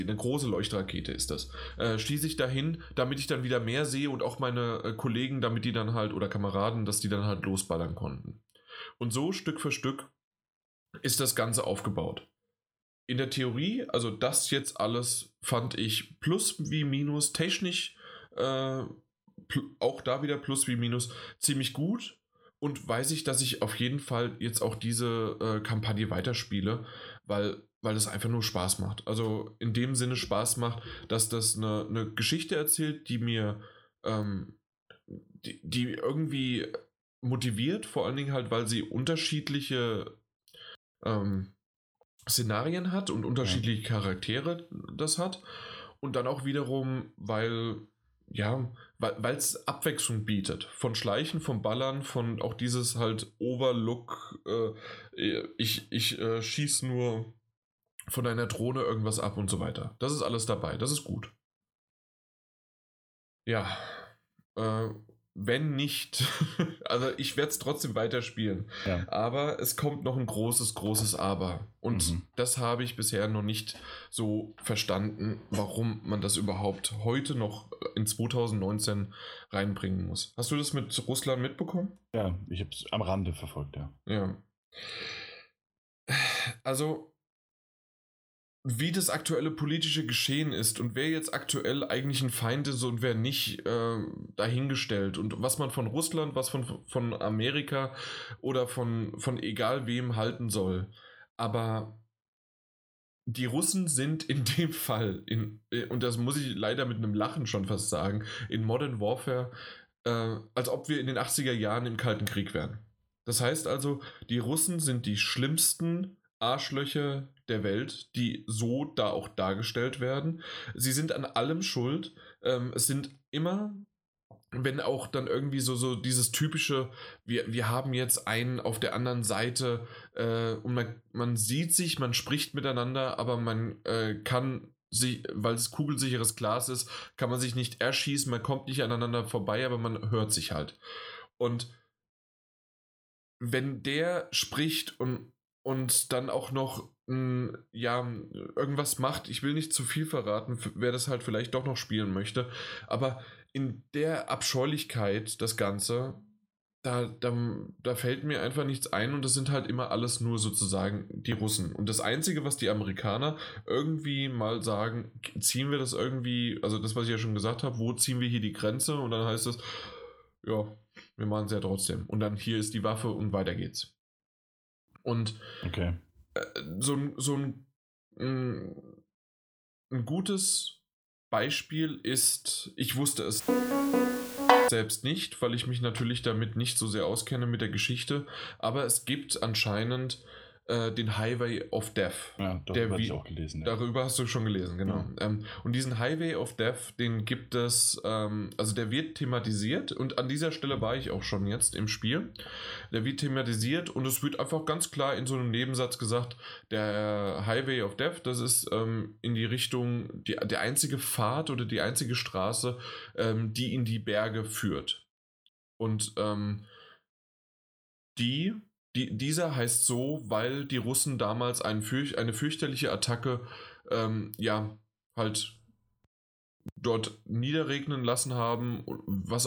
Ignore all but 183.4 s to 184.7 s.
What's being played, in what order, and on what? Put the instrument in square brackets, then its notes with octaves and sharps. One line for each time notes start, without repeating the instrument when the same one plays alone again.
[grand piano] B3
C#4
B3
C#4
[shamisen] B3